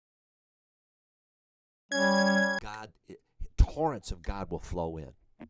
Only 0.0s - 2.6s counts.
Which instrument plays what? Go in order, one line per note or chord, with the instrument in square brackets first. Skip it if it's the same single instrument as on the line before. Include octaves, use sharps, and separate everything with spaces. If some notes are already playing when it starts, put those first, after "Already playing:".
[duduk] G3 [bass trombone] C#4 [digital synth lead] G#6